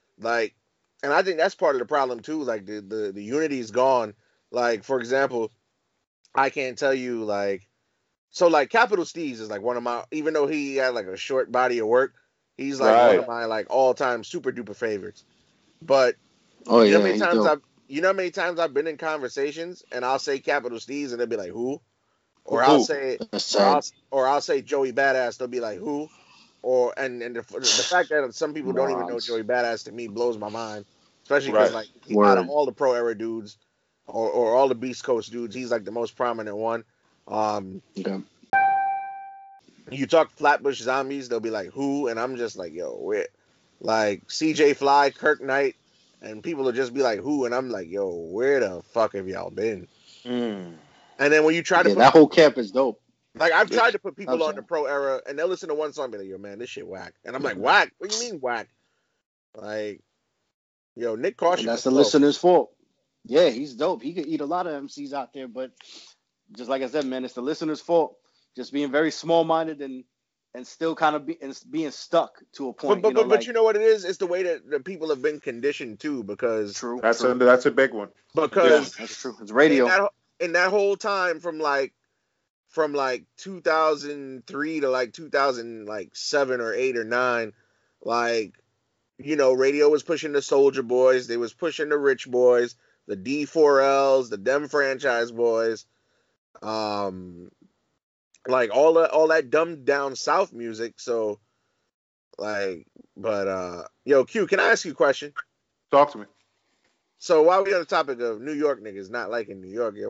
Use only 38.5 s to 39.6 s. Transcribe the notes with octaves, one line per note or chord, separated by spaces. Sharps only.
G5